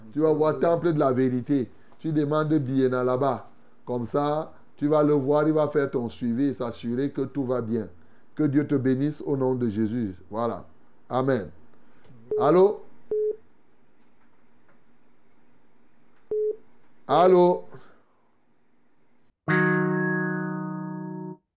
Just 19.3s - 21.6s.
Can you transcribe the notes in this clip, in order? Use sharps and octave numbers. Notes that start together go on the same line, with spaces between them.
D#3 F#3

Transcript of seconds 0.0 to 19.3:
Tu vas voir Temple de la Vérité. Tu demandes Biena là-bas. Comme ça, tu vas le voir, il va faire ton suivi et s'assurer que tout va bien. Que Dieu te bénisse au nom de Jésus. Voilà. Amen. Allô? Allô?